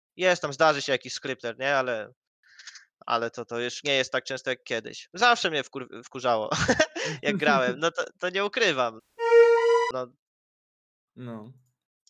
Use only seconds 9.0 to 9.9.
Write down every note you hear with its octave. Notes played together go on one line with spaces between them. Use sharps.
A#4
B5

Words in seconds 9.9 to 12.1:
No, No.